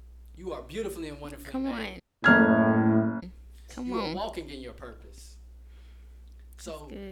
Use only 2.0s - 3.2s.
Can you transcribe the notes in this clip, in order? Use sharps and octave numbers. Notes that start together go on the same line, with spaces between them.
F#1 A2 F6 G#6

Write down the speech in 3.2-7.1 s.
on. Come you on. are walking in your purpose. So.